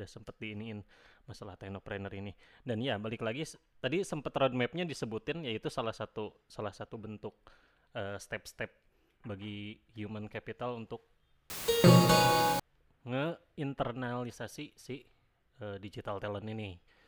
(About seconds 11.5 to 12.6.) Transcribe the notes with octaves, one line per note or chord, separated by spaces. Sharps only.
A#4
B2 F3 C#4 D#4
C#4 D#4 B4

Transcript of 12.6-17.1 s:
ngeinternalisasi si eh, digital talent ini.